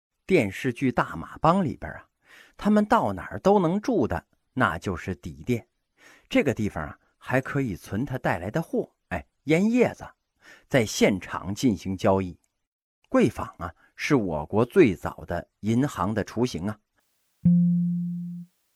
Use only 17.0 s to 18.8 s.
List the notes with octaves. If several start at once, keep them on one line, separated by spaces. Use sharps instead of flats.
F3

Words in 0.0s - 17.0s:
电视剧《大马帮》里边啊，他们到哪儿都能住的，那就是底店。这个地方啊，还可以存他带来的货，哎，烟叶子。在现场进行交易，贵坊啊，是我国最早的银行的雏形啊，